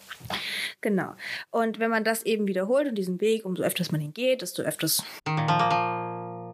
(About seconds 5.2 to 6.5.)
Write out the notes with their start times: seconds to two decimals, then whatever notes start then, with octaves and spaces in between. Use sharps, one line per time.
5.26 D#3
5.37 A#2
5.48 F3
5.59 A#3
5.70 F3